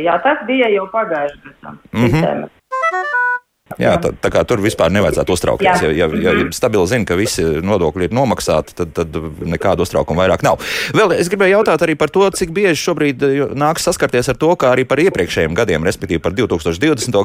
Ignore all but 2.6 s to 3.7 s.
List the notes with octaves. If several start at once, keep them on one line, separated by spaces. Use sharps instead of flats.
C5
E5
F#4
D5
B4